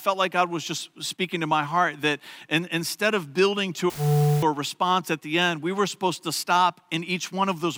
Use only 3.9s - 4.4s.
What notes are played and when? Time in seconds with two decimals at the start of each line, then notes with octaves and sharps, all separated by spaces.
3.96 D3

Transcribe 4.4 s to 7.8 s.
a response at the end, we were supposed to stop in each one of those